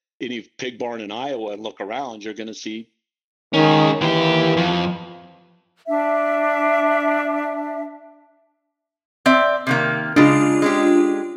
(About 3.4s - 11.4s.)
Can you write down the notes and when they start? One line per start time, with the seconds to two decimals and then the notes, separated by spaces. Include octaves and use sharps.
3.54 D#3 G#3 C#4
4.01 D#2 E3 G4
4.57 F2
5.87 D4 E5
9.26 C4 D5 E5
9.67 C3 D#3 A#3
10.16 C#3 G#3 D4 F4
10.62 G#3 C#4 G4